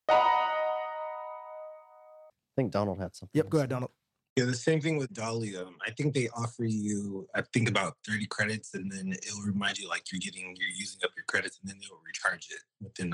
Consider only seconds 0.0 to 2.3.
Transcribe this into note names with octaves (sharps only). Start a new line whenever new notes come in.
D#5 F#5 A#5 B5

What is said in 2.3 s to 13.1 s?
think Donald had something. Yep, go ahead, Donald. Yeah, the same thing with DALL-E. Um, I think they offer you, I think about 30 credits, and then it'll remind you like you're getting, you're using up your credits, and then they'll recharge it within,